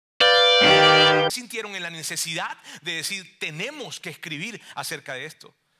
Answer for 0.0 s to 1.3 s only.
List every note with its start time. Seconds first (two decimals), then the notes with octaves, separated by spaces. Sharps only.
0.21 B4 D5 F5 G6
0.61 D#3 G4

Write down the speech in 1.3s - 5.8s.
sintieron en la necesidad de decir, tenemos que escribir acerca de esto,